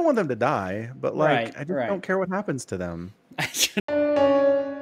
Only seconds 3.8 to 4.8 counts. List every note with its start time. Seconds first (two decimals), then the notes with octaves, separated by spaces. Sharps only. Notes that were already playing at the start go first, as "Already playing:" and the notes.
3.88 D4
4.16 C#4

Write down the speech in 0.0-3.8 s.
want them to die, but like, Right, I just right. don't care what happens to them. I